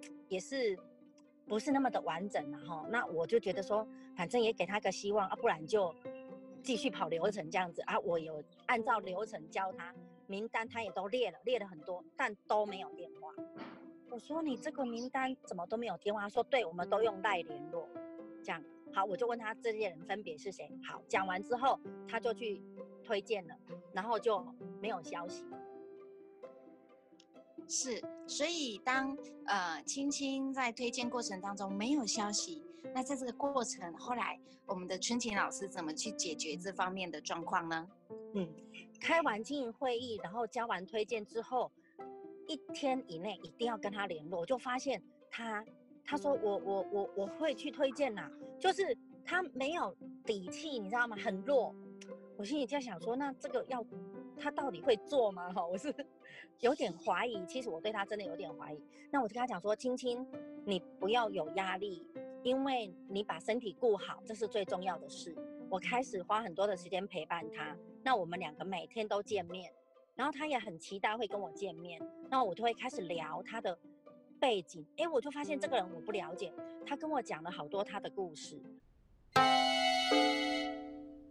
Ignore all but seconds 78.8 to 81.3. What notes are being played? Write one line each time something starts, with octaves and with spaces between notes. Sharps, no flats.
C4 E5 F#5 G#5 C7
D4 A4 C5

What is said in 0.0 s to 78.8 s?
也是不是那么的完整了哈。那我就觉得说，反正也给他个希望啊，不然就。继续跑流程这样子啊，我有按照流程教他名单，他也都列了，列了很多，但都没有电话。我说你这个名单怎么都没有电话？他说对，我们都用赖联络。这样好，我就问他这些人分别是谁。好，讲完之后他就去推荐了，然后就没有消息。是，所以当呃青青在推荐过程当中没有消息，那在这个过程后来我们的春晴老师怎么去解决这方面的状况呢？嗯，开完经营会议，然后交完推荐之后，一天以内一定要跟他联络。我就发现他，他说我我我我会去推荐呐，就是他没有底气，你知道吗？很弱。我心里在想说，那这个要。他到底会做吗？哈，我是有点怀疑。其实我对他真的有点怀疑。那我就跟他讲说：“青青，你不要有压力，因为你把身体顾好，这是最重要的事。”我开始花很多的时间陪伴他。那我们两个每天都见面，然后他也很期待会跟我见面。那我就会开始聊他的背景。哎，我就发现这个人我不了解。他跟我讲了好多他的故事。